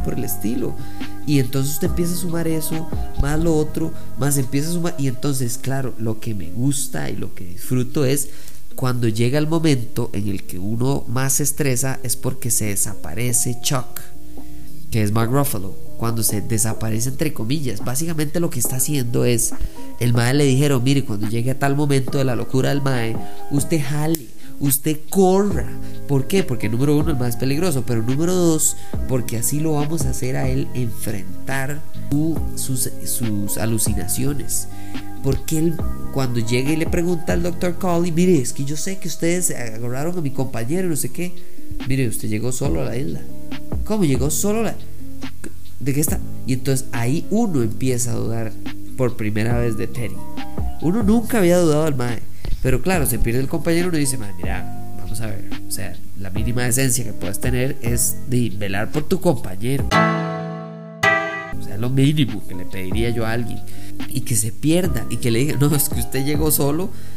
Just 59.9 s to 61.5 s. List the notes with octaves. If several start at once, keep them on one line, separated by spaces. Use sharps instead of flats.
E3 A3 B3 E4
E4 G4 G#4